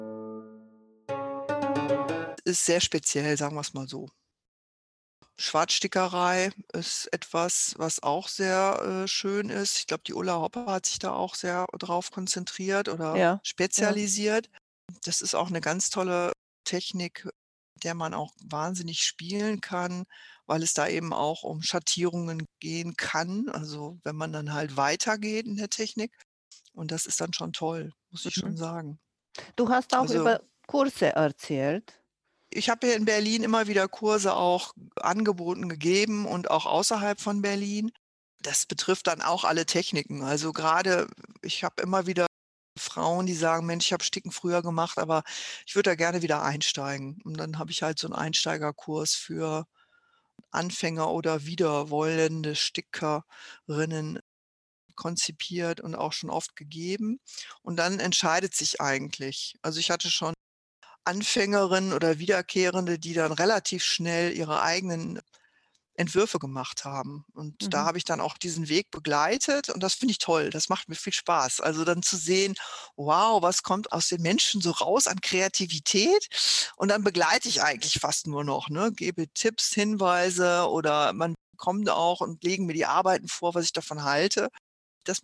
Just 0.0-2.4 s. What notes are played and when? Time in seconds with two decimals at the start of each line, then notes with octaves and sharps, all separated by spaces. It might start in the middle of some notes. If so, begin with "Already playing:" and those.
Already playing: A2
1.09 C#3 C#4
1.49 D4
1.62 C#4
1.75 D3 D4
1.88 C#3 C#4
2.09 E3